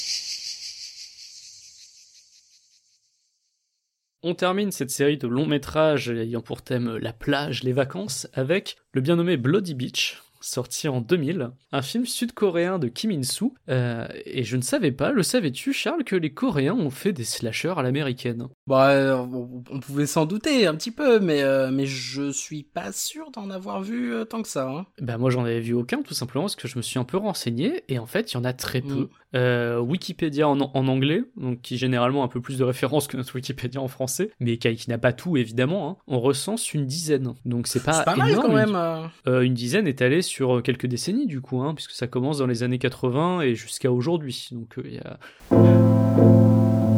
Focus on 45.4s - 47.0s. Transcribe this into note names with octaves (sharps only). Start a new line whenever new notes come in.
A2 F3 C4
A2 F3 C4
A2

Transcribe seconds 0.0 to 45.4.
On termine cette série de longs métrages ayant pour thème la plage, les vacances, avec le bien nommé Bloody Beach, sorti en 2000, un film sud-coréen de Kim In-soo. Euh, et je ne savais pas, le savais-tu Charles, que les Coréens ont fait des slashers à l'américaine? Bah, euh, on, pouvait s'en douter un petit peu, mais euh, mais je suis pas sûr d'en avoir vu tant que ça. Hein. Bah moi j'en avais vu aucun, tout simplement parce que je me suis un peu renseigné, et en fait il y en a très peu. Mm. Euh, Wikipédia en, en anglais, donc qui généralement a un peu plus de références que notre Wikipédia en français, mais qui, qui n'a pas tout évidemment, hein, on recense une dizaine. Donc c'est pas, pas mal énorme, quand une- même. euh. Euh, une dizaine est allée sur euh, quelques décennies du coup, hein, puisque ça commence dans les années 80 et jusqu'à aujourd'hui. Donc il y a...